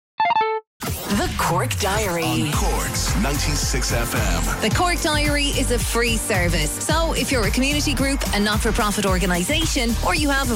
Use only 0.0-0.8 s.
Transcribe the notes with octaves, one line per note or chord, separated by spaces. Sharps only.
A5
F5
A#5
A5
A4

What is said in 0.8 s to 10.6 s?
The Cork Diary. On Cork's 96 FM. The Cork Diary is a free service. So if you're a community group, a not for profit organisation, or you have a